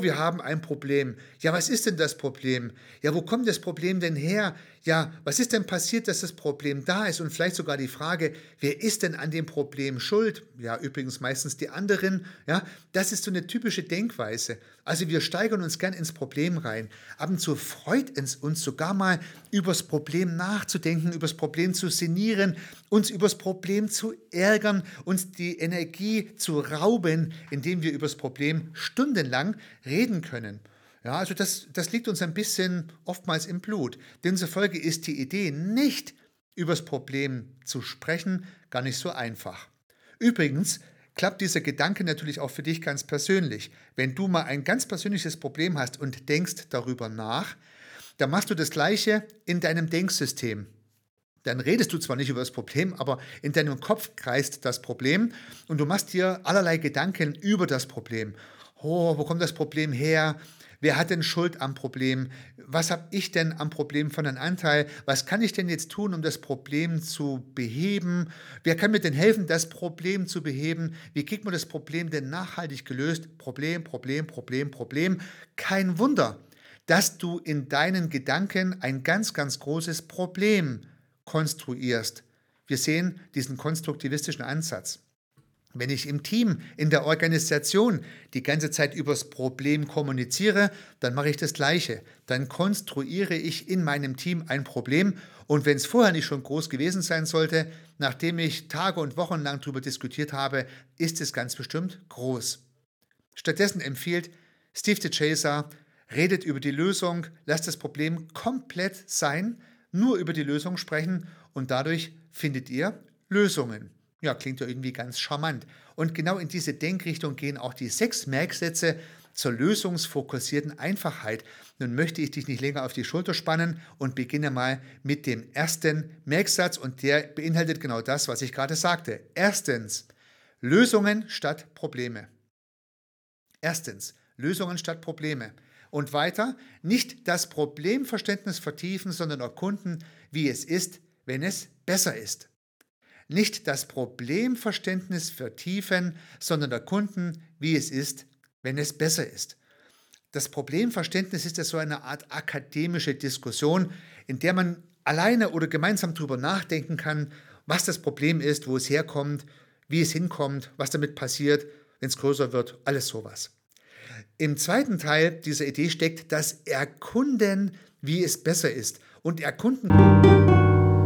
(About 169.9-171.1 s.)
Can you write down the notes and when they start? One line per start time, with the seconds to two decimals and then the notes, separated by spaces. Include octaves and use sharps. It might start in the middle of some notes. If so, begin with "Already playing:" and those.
Already playing: G2 D#3
169.99 G4
170.23 G4
170.48 F#4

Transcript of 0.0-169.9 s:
wir haben ein Problem. Ja, was ist denn das Problem? Ja, wo kommt das Problem denn her? Ja, was ist denn passiert, dass das Problem da ist? Und vielleicht sogar die Frage, wer ist denn an dem Problem schuld? Ja, übrigens meistens die anderen. Ja, das ist so eine typische Denkweise. Also wir steigern uns gern ins Problem rein. Ab und zu freut es uns sogar mal, übers Problem nachzudenken, übers Problem zu sinnieren, uns übers Problem zu ärgern, uns die Energie zu rauben, indem wir übers Problem stundenlang reden können. Ja, also das, das liegt uns ein bisschen oftmals im Blut. Demzufolge ist die Idee, nicht über das Problem zu sprechen, gar nicht so einfach. Übrigens klappt dieser Gedanke natürlich auch für dich ganz persönlich. Wenn du mal ein ganz persönliches Problem hast und denkst darüber nach, dann machst du das Gleiche in deinem Denksystem. Dann redest du zwar nicht über das Problem, aber in deinem Kopf kreist das Problem und du machst dir allerlei Gedanken über das Problem. Oh, wo kommt das Problem her? Wer hat denn Schuld am Problem? Was habe ich denn am Problem von einem Anteil? Was kann ich denn jetzt tun, um das Problem zu beheben? Wer kann mir denn helfen, das Problem zu beheben? Wie kriegt man das Problem denn nachhaltig gelöst? Problem, Problem, Problem, Problem. Kein Wunder, dass du in deinen Gedanken ein ganz, ganz großes Problem konstruierst. Wir sehen diesen konstruktivistischen Ansatz. Wenn ich im Team, in der Organisation die ganze Zeit übers Problem kommuniziere, dann mache ich das Gleiche. Dann konstruiere ich in meinem Team ein Problem und wenn es vorher nicht schon groß gewesen sein sollte, nachdem ich Tage und Wochen lang darüber diskutiert habe, ist es ganz bestimmt groß. Stattdessen empfiehlt Steve DeChaser, redet über die Lösung, lasst das Problem komplett sein, nur über die Lösung sprechen und dadurch findet ihr Lösungen. Ja, klingt ja irgendwie ganz charmant. Und genau in diese Denkrichtung gehen auch die sechs Merksätze zur lösungsfokussierten Einfachheit. Nun möchte ich dich nicht länger auf die Schulter spannen und beginne mal mit dem ersten Merksatz und der beinhaltet genau das, was ich gerade sagte. Erstens, Lösungen statt Probleme. Erstens, Lösungen statt Probleme. Und weiter, nicht das Problemverständnis vertiefen, sondern erkunden, wie es ist, wenn es besser ist nicht das Problemverständnis vertiefen, sondern erkunden, wie es ist, wenn es besser ist. Das Problemverständnis ist ja so eine Art akademische Diskussion, in der man alleine oder gemeinsam darüber nachdenken kann, was das Problem ist, wo es herkommt, wie es hinkommt, was damit passiert, wenn es größer wird, alles sowas. Im zweiten Teil dieser Idee steckt das Erkunden, wie es besser ist. Und erkunden